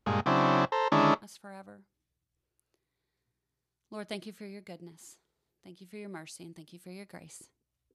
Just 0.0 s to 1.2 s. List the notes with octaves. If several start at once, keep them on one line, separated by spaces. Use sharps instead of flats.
G2 A#2 G#3
C#3 F#3 C4 D4 E4
A4 C5 A#5
D3 D#3 G#3 C#4 D4 E4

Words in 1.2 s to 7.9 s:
us forever. Lord, thank you for your goodness. Thank you for your mercy and thank you for your grace.